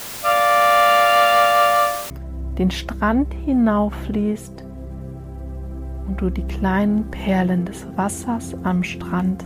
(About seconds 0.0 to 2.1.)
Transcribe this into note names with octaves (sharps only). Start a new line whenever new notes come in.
D5 F5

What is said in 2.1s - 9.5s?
den Strand hinauffließt und du die kleinen Perlen des Wassers am Strand